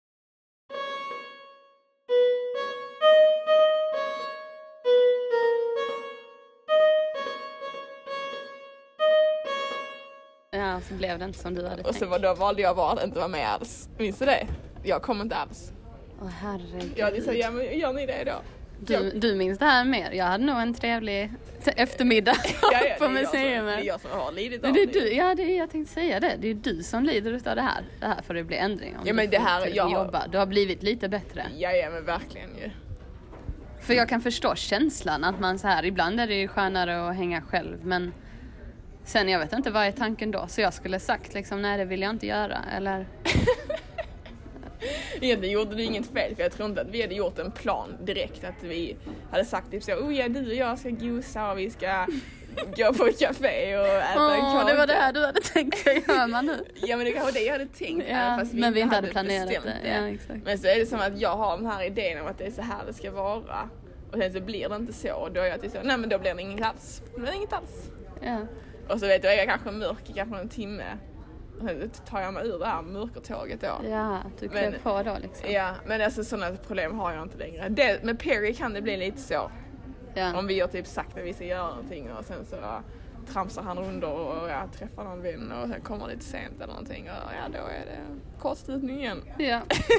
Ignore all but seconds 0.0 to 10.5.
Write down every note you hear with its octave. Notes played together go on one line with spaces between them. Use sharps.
C#5
B4
C#5
D#5
D#5
C#5
B4
A#4
C#5
D#5
C#5
C#5
C#5
D#5
C#5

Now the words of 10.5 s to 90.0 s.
Ja, så blev det inte som du hade Och så tänkt. var, då valde jag bara att inte vara med alls. Minns du det? Jag kom inte alls. Åh herregud. Jag hade sagt, ja men gör ni det då? Du, du minns det här mer? Jag hade nog en trevlig eftermiddag Ja, ja, på som- Det är museet. jag som har lidit Men av det är du, ja det är, jag tänkte säga det. Det är du som lider utav det här. Det här får det bli ändring om Ja, men du det här- jag har- jobba. Du har blivit lite bättre. Ja, ja men verkligen ju. För jag kan förstå känslan att man så här, ibland är det ju skönare att hänga själv men Sen jag vet inte vad är tanken då, så jag skulle sagt liksom nej det vill jag inte göra eller Egentligen gjorde du inget fel för jag tror inte att vi hade gjort en plan direkt att vi hade sagt typ så oh ja du och jag ska gosa och vi ska gå på ett café och äta en Åh, kaka. det var det här du hade tänkt dig göra nu. Ja men det kanske det jag hade tänkt Ja, fast men vi inte hade planerat bestämt det. Ja. Men så är det som att jag har den här idén om att det är så här det ska vara. Och sen så blir det inte så och då är jag till så, nej men då blir det inget alls. Det blir inget alls. Ja. Och så vet jag, jag är kanske mörk i kanske en timme. Tar jag mig ur det här mörkertåget då. ja, du Men- på då liksom. Ja, men alltså sådana problem har jag inte längre. Det, med Perry kan det bli lite så. Ja. Om vi har typ sagt att vi ska göra någonting och sen så tramsar han runt och ja, träffar någon vän och sen kommer lite sent eller någonting och ja då är det kortslutning igen. ja.